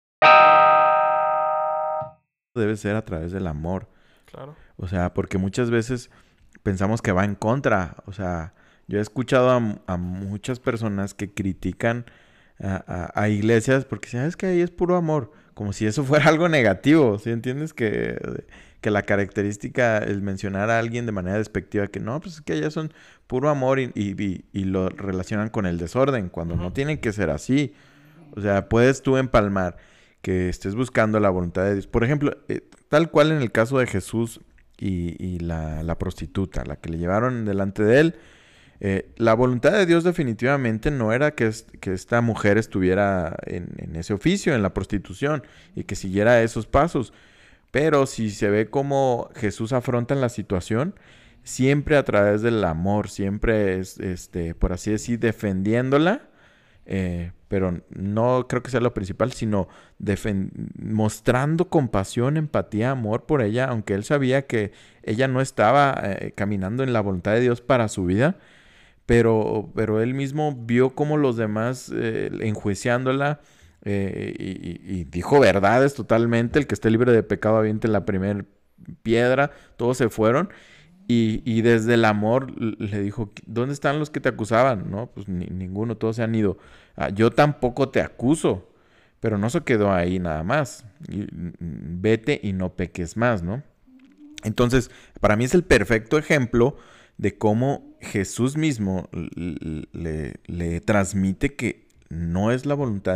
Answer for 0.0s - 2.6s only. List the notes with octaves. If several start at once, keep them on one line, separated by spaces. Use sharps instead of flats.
D#5 F#5 G5 A#5 D#6 E6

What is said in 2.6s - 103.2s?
debe ser a través del amor. Claro. O sea, porque muchas veces pensamos que va en contra. O sea, yo he escuchado a, muchas personas que critican a, iglesias porque sabes que ahí es puro amor, como si eso fuera algo negativo. ¿Sí entiendes? Que, que la característica es mencionar a alguien de manera despectiva que no, pues es que allá son puro amor y, y, lo relacionan con el desorden, cuando no tienen que ser así. O sea, puedes tú empalmar que estés buscando la voluntad de Dios. Por ejemplo, eh, tal cual en el caso de Jesús y, la, prostituta, la que le llevaron delante de él. Eh, la voluntad de Dios definitivamente no era que, esta mujer estuviera en, ese oficio, en la prostitución, y que siguiera esos pasos. Pero si se ve cómo Jesús afronta la situación, siempre a través del amor, siempre es, este, por así decir, defendiéndola eh, pero no creo que sea lo principal, sino mostrando compasión, empatía, amor por ella, aunque él sabía que ella no estaba eh, caminando en la voluntad de Dios para su vida, pero, pero él mismo vio como los demás eh, enjuiciándola y, dijo verdades totalmente, el que esté libre de pecado aviente la primera piedra, todos se fueron y, desde el amor le dijo, ¿dónde están los que te acusaban? No, pues ninguno, todos se han ido. Ah, yo tampoco te acuso, pero no se quedó ahí nada más. Mm, vete y no peques más, ¿no? Entonces, para mí es el perfecto ejemplo de cómo Jesús mismo le transmite que no es la voluntad